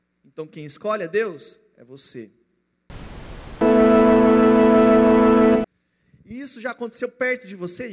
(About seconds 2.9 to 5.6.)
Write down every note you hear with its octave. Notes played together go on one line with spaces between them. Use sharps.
A3 B3 E4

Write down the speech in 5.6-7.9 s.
E isso já aconteceu perto de você?